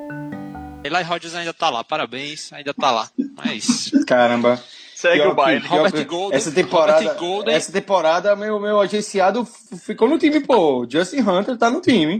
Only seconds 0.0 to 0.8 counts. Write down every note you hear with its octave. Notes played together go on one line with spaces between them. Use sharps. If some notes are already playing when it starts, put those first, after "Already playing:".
Already playing: D4
D3
G3 B3
D2